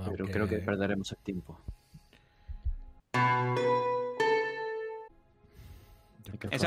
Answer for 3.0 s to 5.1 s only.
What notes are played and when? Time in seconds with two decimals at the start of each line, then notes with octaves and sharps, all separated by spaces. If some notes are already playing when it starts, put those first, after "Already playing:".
3.14 B2
3.57 B4
4.20 A4